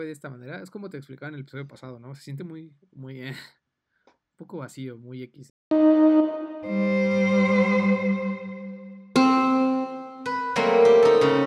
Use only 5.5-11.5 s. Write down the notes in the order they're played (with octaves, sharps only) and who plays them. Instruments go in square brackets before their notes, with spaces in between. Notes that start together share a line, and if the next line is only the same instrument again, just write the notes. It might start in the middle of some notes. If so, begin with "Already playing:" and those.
[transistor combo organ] D#4
[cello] G3 C5
[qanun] C4
[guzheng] B4
F#3 G3 A3 A#3 C4
G4
D#4 A4
C#3 D#4